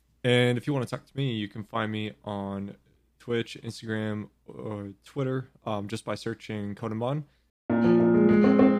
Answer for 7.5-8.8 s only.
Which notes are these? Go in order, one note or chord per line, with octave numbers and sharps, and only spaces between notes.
A#2
F3
A#2
G#3
G#3
C4
C4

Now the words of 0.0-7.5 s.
And if you want to talk to me, you can find me on Twitch, Instagram, or Twitter um, just by searching Codenbon.